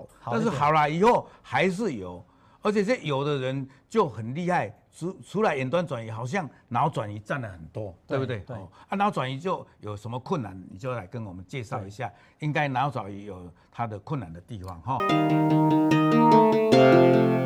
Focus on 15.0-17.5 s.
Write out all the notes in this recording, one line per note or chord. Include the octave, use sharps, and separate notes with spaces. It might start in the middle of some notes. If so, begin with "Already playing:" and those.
Already playing: G3 D#5
D#3 F5
D#3
D#3
D#3
D#3 D#5
A#3
A3
A3
C3 F5
F3
A3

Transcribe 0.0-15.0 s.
是但是好了以后还是有，而且这有的人就很厉害，除除了远端转移，好像脑转移占了很多，对不对？对。哦、啊，脑转移就有什么困难，你就来跟我们介绍一下。应该脑转移有它的困难的地方哈。